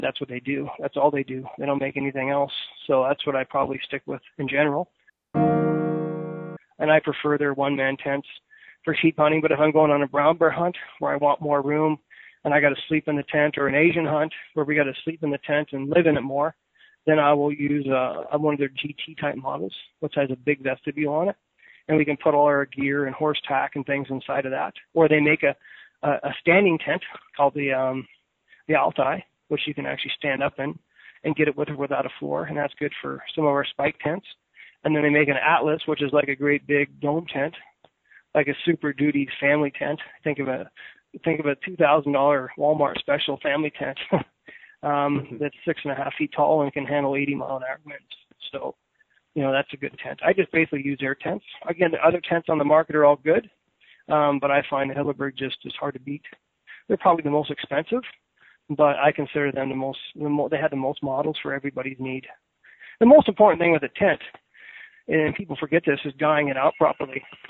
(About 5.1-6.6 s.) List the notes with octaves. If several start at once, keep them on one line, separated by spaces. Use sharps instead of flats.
D#3 F#3 A#3